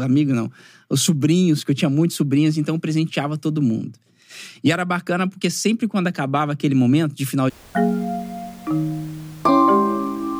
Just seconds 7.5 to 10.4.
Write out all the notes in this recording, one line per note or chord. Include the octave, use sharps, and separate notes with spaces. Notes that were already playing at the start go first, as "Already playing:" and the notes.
F#3 A#3 G#4 F5
D#3 D#4
C#4 E4 G5 C6 D6
G#3 G4 D5